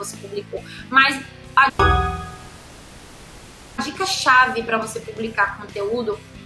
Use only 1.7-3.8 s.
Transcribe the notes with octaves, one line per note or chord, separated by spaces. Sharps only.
B1 E2 G4 F#5 D#6 G#6